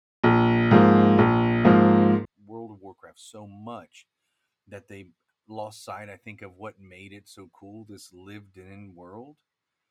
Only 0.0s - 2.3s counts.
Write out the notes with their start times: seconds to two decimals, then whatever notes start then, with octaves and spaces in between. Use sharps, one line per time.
0.24 A#1
0.71 G#2 F3 A#3
1.18 A#1
1.65 G#2 F3 A#3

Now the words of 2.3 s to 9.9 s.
World of Warcraft so much that they lost sight, I think, of what made it so cool. This lived-in world,